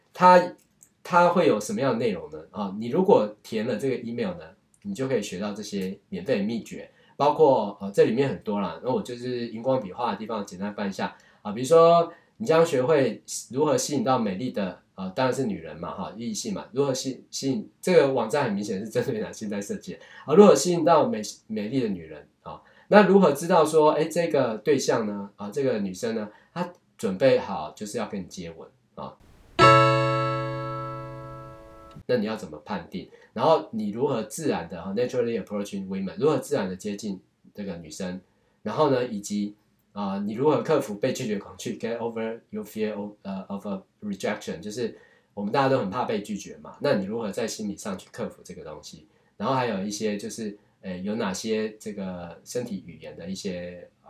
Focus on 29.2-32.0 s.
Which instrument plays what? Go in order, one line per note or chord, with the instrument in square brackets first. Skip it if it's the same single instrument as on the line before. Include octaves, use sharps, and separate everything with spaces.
[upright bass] C3 [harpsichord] E4 A4 C#5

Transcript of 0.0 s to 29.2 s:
它它会有什么样的内容呢？啊，你如果填了这个 email 呢，你就可以学到这些免费的秘诀，包括呃这里面很多啦。那我就是荧光笔画的地方简单翻一下啊，比如说你将学会如何吸引到美丽的。啊，当然是女人嘛，哈，异性嘛。如何吸吸引这个网站很明显是针对男性在设计啊。如何吸引到美美丽的女人？那如何知道说，哎，这个对象呢？啊，这个女生呢，她准备好就是要跟你接吻啊？